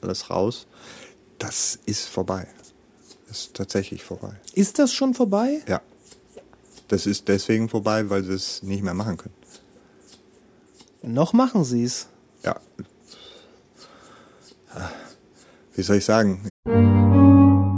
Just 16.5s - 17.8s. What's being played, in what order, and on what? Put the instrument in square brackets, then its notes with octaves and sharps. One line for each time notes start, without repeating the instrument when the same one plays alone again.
[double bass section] G2 A#3
C#4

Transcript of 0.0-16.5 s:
alles raus. Das ist vorbei. Das ist tatsächlich vorbei. Ist das schon vorbei? Ja. Das ist deswegen vorbei, weil sie es nicht mehr machen können. Noch machen sie es. Ja. Wie soll ich sagen?